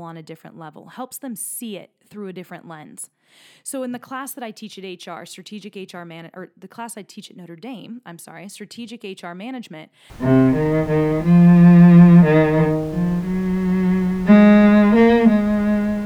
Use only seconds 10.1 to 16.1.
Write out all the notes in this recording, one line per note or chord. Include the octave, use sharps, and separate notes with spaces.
C3
D#3
D#3
F3
D#3
F3
F#3
G#3
A#3
G#3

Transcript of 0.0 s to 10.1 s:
on a different level, helps them see it through a different lens. So in the class that I teach at HR, strategic HR or the class I teach at Notre Dame, I'm sorry, strategic HR management,